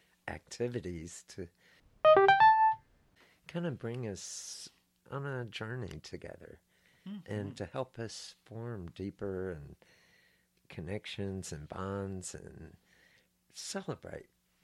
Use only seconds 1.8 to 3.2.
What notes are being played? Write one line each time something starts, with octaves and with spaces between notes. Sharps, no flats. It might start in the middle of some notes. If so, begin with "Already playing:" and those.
D#5
G4
G5
A5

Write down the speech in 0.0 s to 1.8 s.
activities to